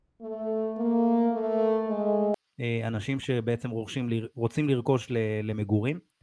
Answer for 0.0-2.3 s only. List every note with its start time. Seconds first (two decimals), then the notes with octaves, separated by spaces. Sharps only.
0.21 A3
0.77 A#3
1.32 A3
1.88 G#3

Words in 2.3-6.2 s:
אה, אנשים שבעצם רוכשים, רוצים לרכוש למגורים,